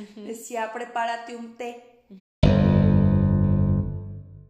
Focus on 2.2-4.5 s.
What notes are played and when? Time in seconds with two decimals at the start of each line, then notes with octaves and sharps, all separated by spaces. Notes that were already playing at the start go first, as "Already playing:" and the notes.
2.43 G1 F2